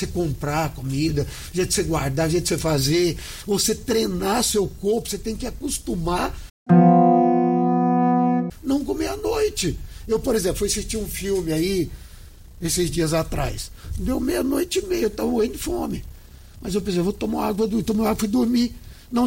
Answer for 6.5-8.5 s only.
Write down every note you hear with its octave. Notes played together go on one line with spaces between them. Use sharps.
F3 B3